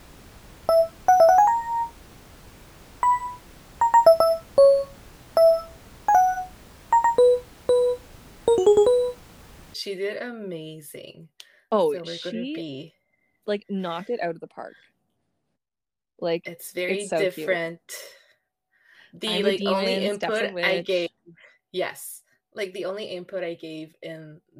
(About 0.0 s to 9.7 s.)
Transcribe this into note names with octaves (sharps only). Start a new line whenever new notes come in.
E5
F#5
E5
F#5
G#5
A#5
B5
A#5
A#5
E5
E5
C#5
E5
G#5
F#5
A#5
A#5
B4
B4
A#4
F#4
G#4
G#4
B4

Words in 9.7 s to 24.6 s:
She did amazing. oh so we're gonna be. like knocked it out of the park like It's very It's so cute. different. The I'm like only demon, a input I gave, yes, like the only input I gave in